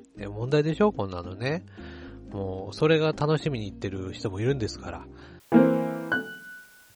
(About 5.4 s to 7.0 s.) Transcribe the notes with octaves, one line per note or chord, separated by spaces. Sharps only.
E3 A#3 C4
F#6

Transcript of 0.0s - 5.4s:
え問題でしょ？こんなのね。もう、それが楽しみに行ってる人もいるんですから、も